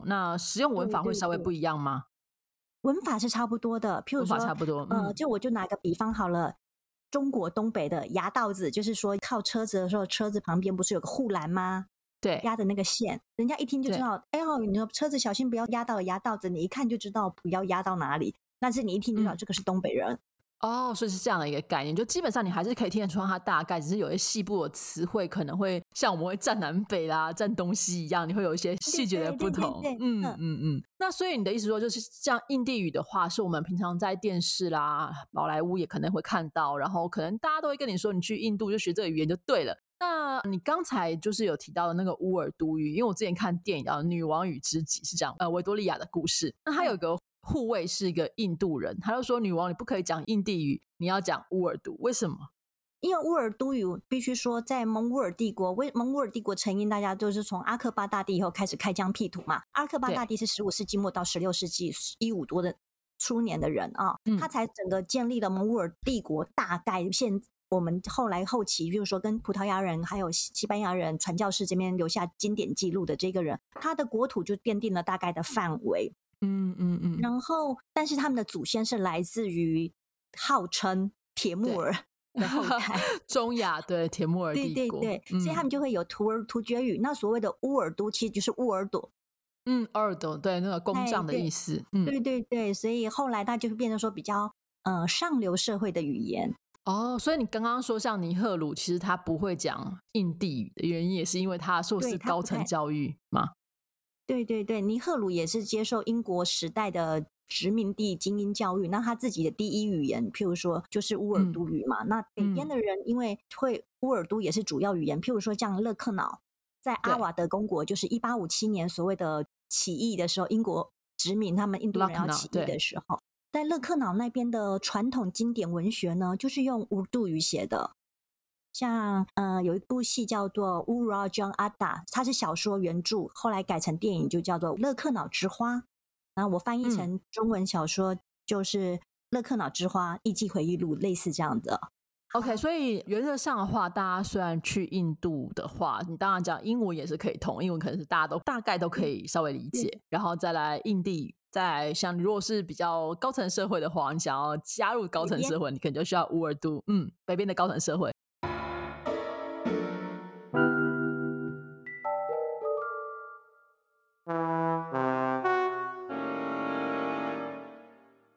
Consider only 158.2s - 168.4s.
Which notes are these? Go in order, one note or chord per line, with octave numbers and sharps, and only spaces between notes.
A1 D2 F4 B5
C#4 E4 A4 A#4 D5 D#5
F3 F#3 A3 D4 A4 A#4
D3 B3 E4 G4 F6 F#6
B6
D5 G5 A5 E6
A#4 B4 D#5 G#5
A4 D5 D#6
D6 F6
E3
C3
F#4
A2 D#3 G3 A#3 C#4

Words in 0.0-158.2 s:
那使用文法会稍微不一样吗？文法是差不多的，譬如说差不多。呃，就我就拿个比方好了，中国东北的压道子，就是说靠车子的时候，车子旁边不是有个护栏吗？对，压的那个线，人家一听就知道。哎呦，你说车子小心不要压到压道子，你一看就知道不要压到哪里。但是你一听就知道这个是东北人。哦，所以是这样的一个概念，就基本上你还是可以听得出它大概，只是有些细部的词汇可能会像我们会站南北啦、站东西一样，你会有一些细节的不同。嗯嗯嗯。那所以你的意思说，就是像印地语的话，是我们平常在电视啦、宝莱坞也可能会看到，然后可能大家都会跟你说，你去印度就学这个语言就对了。那你刚才就是有提到的那个乌尔都语，因为我之前看电影叫《女王与知己》，是讲呃维多利亚的故事，那它有个。护卫是一个印度人，他就说：“女王，你不可以讲印地语，你要讲乌尔都。为什么？因为乌尔都语必须说，在蒙古尔帝国，为蒙古尔帝国成因，大家就是从阿克巴大帝以后开始开疆辟土嘛。阿克巴大帝是十五世纪末到十六世纪一五多的初年的人啊，他才整个建立了蒙古尔帝国。大概现我们后来后期，比如说跟葡萄牙人还有西班牙人传教士这边留下经典记录的这个人，他的国土就奠定了大概的范围。”嗯嗯嗯，然后，但是他们的祖先是来自于号称铁木尔的后代，中亚对铁木尔帝国，对对对，所以他们就会有图尔突厥语。那所谓的乌尔都其实就是乌尔朵，嗯，尔朵对那个工匠的意思，嗯，对对对，所以后来它就会变成说比较呃上流社会的语言。哦，所以你刚刚说像尼赫鲁，其实他不会讲印地语的原因，也是因为他受是高层教育吗？对对对，尼赫鲁也是接受英国时代的殖民地精英教育，那他自己的第一语言，譬如说就是乌尔都语嘛。那北边的人因为会乌尔都也是主要语言，譬如说像勒克瑙，在阿瓦德公国，就是一八五七年所谓的起义的时候，英国殖民他们印度人要起义的时候，在勒克瑙那边的传统经典文学呢，就是用乌杜语写的。像呃，有一部戏叫做《乌拉江阿达》，它是小说原著，后来改成电影就叫做《勒克瑙之花》。然后我翻译成中文小说就是《勒克瑙之花：艺伎回忆录》，类似这样的。OK，所以原则上的话，大家虽然去印度的话，你当然讲英文也是可以通，英文可能是大家都大概都可以稍微理解，然后再来印地。在像如果是比较高层社会的话，你想要加入高层社会，你可能就需要乌尔都，嗯，北边的高层社会。